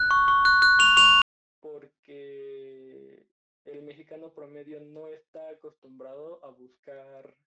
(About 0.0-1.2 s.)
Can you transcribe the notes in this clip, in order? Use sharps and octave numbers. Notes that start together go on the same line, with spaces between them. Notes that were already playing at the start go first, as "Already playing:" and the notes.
Already playing: F#6
C#6
C#6
F#6
F#6
C#6 F7
C#6 F7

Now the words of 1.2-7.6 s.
porque el mexicano promedio no está acostumbrado a buscar